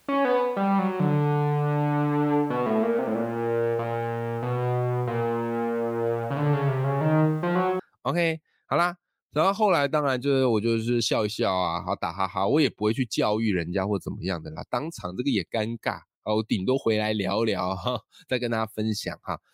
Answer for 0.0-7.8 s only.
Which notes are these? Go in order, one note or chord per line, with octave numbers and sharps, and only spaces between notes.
C#4
B3
G3
F#3
D3
B2
A2
A#2
C3
A2
A#2
A#2
B2
A#2
C#3
D3
C#3
C3
C#3
D#3
F3
F#3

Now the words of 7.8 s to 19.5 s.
OK，好啦。然后后来当然就是我就是笑一笑啊，好打哈哈，我也不会去教育人家或怎么样的啦。当场这个也尴尬啊，我顶多回来聊聊哈，再跟大家分享哈。